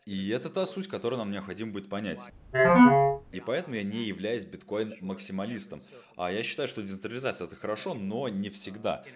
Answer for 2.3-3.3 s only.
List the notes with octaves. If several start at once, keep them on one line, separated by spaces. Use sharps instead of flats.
C3
F3
B3
C#3